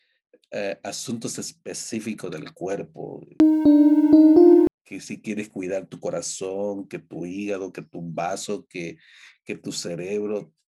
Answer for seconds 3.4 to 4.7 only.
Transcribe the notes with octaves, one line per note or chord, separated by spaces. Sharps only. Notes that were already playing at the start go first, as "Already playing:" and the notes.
Already playing: D#4
D4
D#4
F4